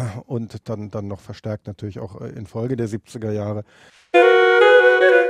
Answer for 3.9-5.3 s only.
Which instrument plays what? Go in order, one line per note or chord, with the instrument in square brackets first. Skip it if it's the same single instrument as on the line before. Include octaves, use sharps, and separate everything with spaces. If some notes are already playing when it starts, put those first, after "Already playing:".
[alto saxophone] F4 [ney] B4
[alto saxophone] F#4 [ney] A#4
[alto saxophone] G#4 [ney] B4
[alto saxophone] F#4
[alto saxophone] F#4 [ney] C#5
[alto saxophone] F4 [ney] B4